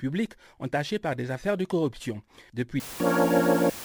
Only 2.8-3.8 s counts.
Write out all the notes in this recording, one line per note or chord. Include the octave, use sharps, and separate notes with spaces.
F3 A#3 C#4 D4 A#4 C#5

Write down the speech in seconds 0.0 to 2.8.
publiques entachées par des affaires de corruption. Depuis